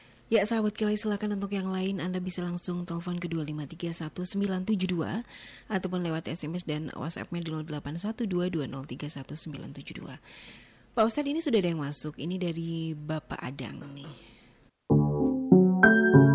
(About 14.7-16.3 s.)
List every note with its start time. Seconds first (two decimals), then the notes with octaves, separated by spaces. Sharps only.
14.90 D2
15.20 C4
15.52 F#3
15.83 A3 G6
16.14 C#3